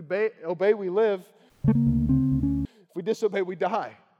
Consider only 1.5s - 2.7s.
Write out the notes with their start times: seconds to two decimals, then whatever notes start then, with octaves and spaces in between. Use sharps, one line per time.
1.64 C#3 A3
1.75 A#3
1.86 D2
2.09 C#3 C4
2.32 D2
2.43 C#4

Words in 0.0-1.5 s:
obey, obey, we live,